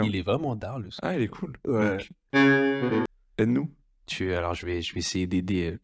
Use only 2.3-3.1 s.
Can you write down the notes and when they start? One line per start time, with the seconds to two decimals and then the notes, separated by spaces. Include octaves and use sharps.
2.34 C#3
2.81 B2
2.90 A2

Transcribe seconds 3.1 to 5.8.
Aide-nous. Tu, alors je vais, je vais essayer d'aider.